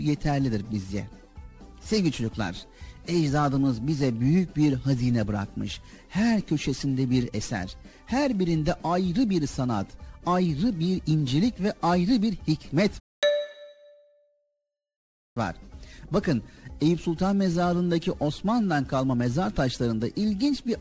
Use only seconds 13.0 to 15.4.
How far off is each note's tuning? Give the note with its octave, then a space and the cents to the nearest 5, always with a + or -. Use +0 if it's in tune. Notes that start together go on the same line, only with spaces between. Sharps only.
D5 -10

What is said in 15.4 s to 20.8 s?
var. Bakın Eyüp Sultan Mezarı'ndaki Osmanlı'dan kalma mezar taşlarında ilginç bir